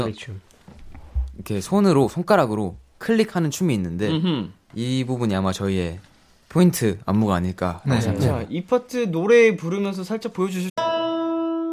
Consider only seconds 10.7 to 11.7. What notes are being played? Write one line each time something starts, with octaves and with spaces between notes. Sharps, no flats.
E4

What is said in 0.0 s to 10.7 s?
클릭춤. 이렇게 손으로 손가락으로 클릭하는 춤이 있는데 음흠. 이 부분이 아마 저희의 포인트 안무가 아닐까 네. 자, 이 파트 노래 부르면서 살짝 보여주실